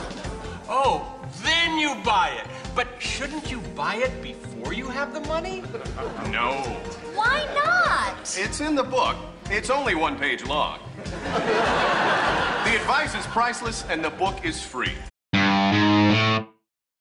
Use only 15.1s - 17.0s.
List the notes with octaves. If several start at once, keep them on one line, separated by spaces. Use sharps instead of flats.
G2
G#2
A2